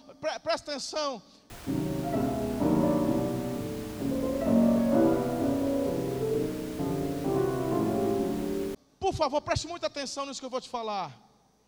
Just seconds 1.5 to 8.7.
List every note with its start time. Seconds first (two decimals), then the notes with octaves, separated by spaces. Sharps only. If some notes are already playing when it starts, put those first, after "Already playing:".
Already playing: F5
1.67 C#2 C3 D#3 F#3
2.03 F5
2.13 C#2 B2 G#3 E5
2.60 G2 D#3 F#3 A#3
2.83 D5
3.06 C2 B2 F#3
3.53 G#2 F3 A3
3.99 C#2 C#3 F3 A#3 C#5
4.11 C5
4.17 C#5
4.23 C5
4.34 C#5
4.41 E5
4.45 A#2 F#3 A#3 C#4 D#5
4.62 D5
4.76 C#5
4.92 C2 C3 E3 G3 B3 F5
5.07 F5
5.16 E5
5.39 F#2 C#3 F#3 B3 D5
5.50 C#5
5.62 C#5
5.74 B4
5.85 C2 C3 F3 G#3
6.20 A4
6.31 C#3 F#3 B3 D#4 A#4
6.78 F#2 D3 F3 G4
7.24 C3 E3 G3 G4
7.32 F4
7.36 F#4
7.48 F4
7.59 E4
7.70 A2 F3 G#3 C#4 F4
7.82 F#4
7.94 G4
8.06 F4
8.18 D2 D3 F#3 F#4
8.41 G4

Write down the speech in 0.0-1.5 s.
pre presta atenção.